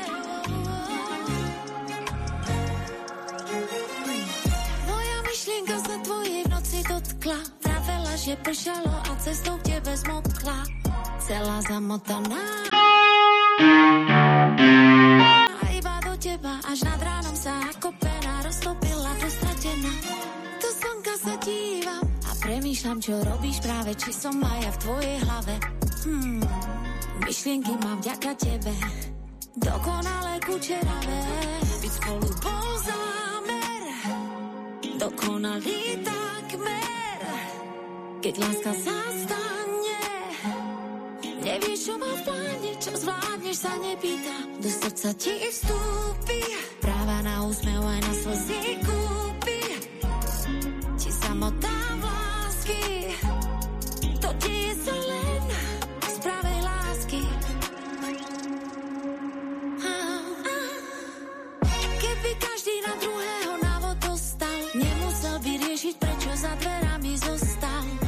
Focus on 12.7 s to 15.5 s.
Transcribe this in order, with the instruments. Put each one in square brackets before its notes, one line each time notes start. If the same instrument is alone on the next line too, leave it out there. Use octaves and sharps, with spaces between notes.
[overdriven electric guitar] G#4
D#3
D2
C3
A#4